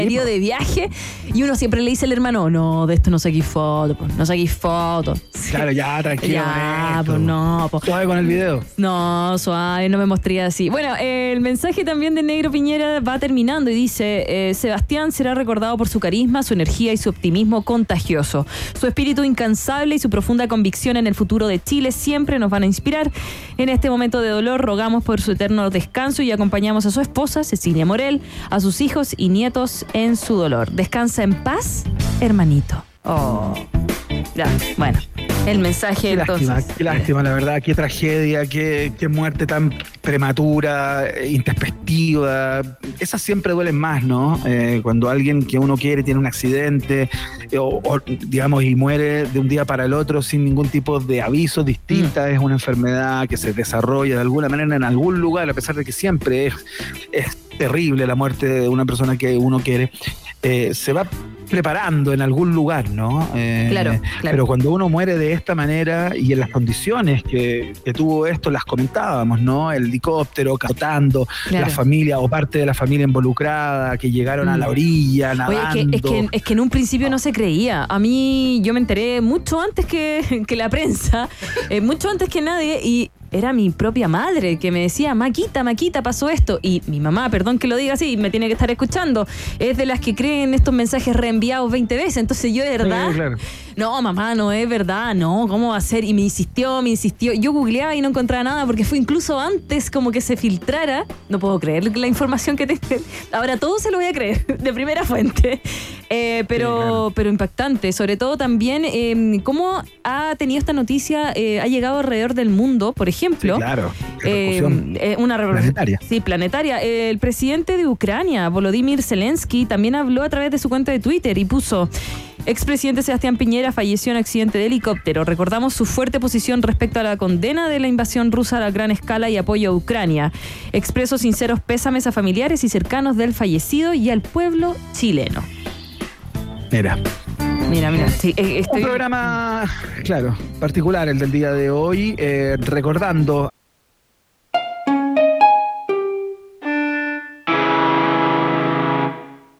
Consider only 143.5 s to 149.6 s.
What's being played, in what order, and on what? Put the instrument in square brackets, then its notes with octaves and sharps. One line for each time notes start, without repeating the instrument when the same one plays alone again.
[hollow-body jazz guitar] F5
C#4
D#5
G#5
G4
[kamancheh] D4
[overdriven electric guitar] C#3 E3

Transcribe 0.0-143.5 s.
haber ido de viaje y uno siempre le dice al hermano, no, de esto no saquís fotos, pues, no saquís fotos. Claro, ya, tranquilo. Ya, pues no. Suave con el video. No, suave, no me mostré así. Bueno, eh, el mensaje también de Negro Piñera va terminando y dice, eh, Sebastián será recordado por su carisma, su energía y su optimismo contagioso. Su espíritu incansable y su profunda convicción en el futuro de Chile siempre nos van a inspirar. En este momento de dolor rogamos por su eterno descanso y acompañamos a su esposa, Cecilia Morel, a sus hijos y nietos en su dolor. Descansa en paz, hermanito. Oh. Ya, bueno, el mensaje Qué entonces. lástima, qué lástima, la verdad, qué tragedia, qué, qué muerte tan prematura, eh, intempestiva. Esas siempre duelen más, ¿no? Eh, cuando alguien que uno quiere tiene un accidente eh, o, o, digamos, y muere de un día para el otro sin ningún tipo de aviso distinta, es una enfermedad que se desarrolla de alguna manera en algún lugar, a pesar de que siempre es, es terrible la muerte de una persona que uno quiere. Eh, se va preparando en algún lugar, ¿no? Eh, Claro, claro. Pero cuando uno muere de esta manera y en las condiciones que, que tuvo esto, las comentábamos, ¿no? El helicóptero capotando, Claro. la familia o parte de la familia involucrada que llegaron a la Mm. orilla, Oye, nadando. es que, es, que, es que en un principio no se creía. A mí yo me enteré mucho antes que, que la prensa, eh, mucho antes que nadie, y era mi propia madre que me decía, Maquita, Maquita, pasó esto. Y mi mamá, perdón que lo diga así, me tiene que estar escuchando, es de las que creen estos mensajes reenviados 20 veces. Entonces yo de verdad... Sí, claro. No, mamá, no es verdad, no, ¿cómo va a ser? Y me insistió, me insistió. Yo googleaba y no encontraba nada porque fue incluso antes como que se filtrara. No puedo creer la información que tengo. Ahora todo se lo voy a creer de primera fuente. Eh, pero, Sí, claro. pero impactante. Sobre todo también eh, cómo ha tenido esta noticia, eh, ha llegado alrededor del mundo, por ejemplo. Sí, claro. Repercusión. eh, una planetaria. Sí, planetaria. El presidente de Ucrania, Volodymyr Zelensky, también habló a través de su cuenta de Twitter y puso. Expresidente Sebastián Piñera falleció en accidente de helicóptero. Recordamos su fuerte posición respecto a la condena de la invasión rusa a gran escala y apoyo a Ucrania. Expreso sinceros pésames a familiares y cercanos del fallecido y al pueblo chileno. Mira, Mira, mira, sí, eh, estoy- Un programa, claro, particular el del día de hoy, eh, recordando